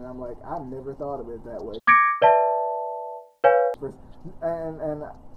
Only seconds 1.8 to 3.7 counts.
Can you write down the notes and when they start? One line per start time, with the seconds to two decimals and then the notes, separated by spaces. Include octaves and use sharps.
1.87 D6 G#6 A#6 C#7 D7
2.22 B4 D5 E5 A5
3.44 B4 C#5 F5 G#5